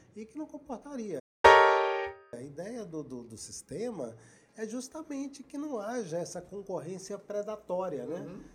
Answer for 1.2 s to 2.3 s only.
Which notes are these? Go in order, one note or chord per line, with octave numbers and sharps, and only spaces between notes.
G4 A4 A#4 C#5 D#5 A#5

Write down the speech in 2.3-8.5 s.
A ideia do, do, do sistema é justamente que não haja essa concorrência predatória, né?